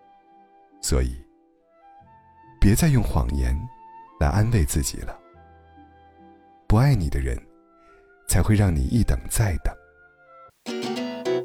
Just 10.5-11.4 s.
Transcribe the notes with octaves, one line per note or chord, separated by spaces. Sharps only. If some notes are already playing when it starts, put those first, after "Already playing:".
A2 A#3 D4 F#4 A#4
D3 A3 A#3 D4 F#4 G4
E2 A2 B3 D4 E5 A#5
C3 F#3 B3 E4 F#4